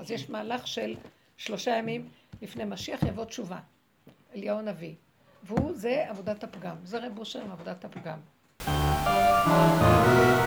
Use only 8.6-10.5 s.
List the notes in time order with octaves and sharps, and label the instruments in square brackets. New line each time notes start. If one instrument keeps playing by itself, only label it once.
[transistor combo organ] D2 G5
[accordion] G3 [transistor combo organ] D5 F5
[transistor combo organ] E3 [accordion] F#3 G#3 D4
[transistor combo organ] E2 A2 D#5 [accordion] G#3 A#3 F4
[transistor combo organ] B2 F#4 [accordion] A#4 E5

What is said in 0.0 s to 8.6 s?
אז יש מהלך של שלושה ימים לפני משיח יבוא תשובה. אליהו הנביא. והוא, זה עבודת הפגם. זה רב אושר עם עבודת הפגם.